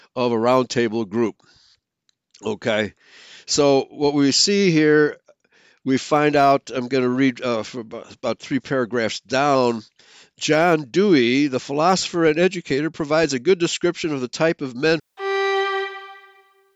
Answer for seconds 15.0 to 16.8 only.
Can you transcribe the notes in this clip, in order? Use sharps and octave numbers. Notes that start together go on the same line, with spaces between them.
G4